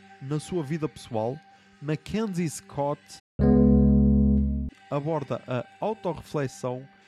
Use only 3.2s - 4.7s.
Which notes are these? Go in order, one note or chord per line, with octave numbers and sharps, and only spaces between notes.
C#2 G#3 B3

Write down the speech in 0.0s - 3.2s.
na sua vida pessoal, Mackenzie Scott